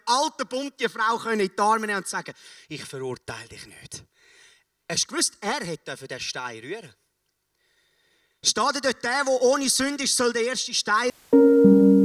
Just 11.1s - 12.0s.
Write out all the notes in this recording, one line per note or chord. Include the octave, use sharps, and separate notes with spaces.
C#4 A#4
G3